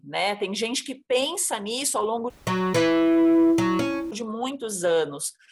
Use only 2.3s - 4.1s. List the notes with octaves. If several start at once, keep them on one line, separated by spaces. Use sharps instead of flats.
F#3
E3
F#3
C#4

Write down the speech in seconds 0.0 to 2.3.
né? Tem gente que pensa nisso ao longo